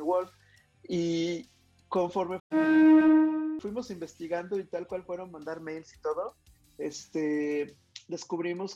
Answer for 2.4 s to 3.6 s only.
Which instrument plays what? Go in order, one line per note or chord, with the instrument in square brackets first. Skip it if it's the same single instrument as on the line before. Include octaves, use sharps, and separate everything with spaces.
[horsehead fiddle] D#4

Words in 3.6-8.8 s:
fuimos investigando y tal cual fueron mandar mails y todo, este, descubrimos